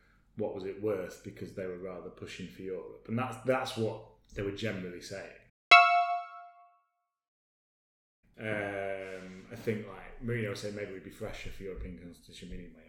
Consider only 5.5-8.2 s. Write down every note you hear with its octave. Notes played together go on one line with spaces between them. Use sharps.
F5 C#6 E6